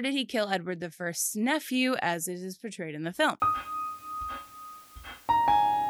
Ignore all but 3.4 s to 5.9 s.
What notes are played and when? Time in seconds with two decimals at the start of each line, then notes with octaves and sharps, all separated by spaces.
3.42 D#6
5.29 A#5
5.48 G#5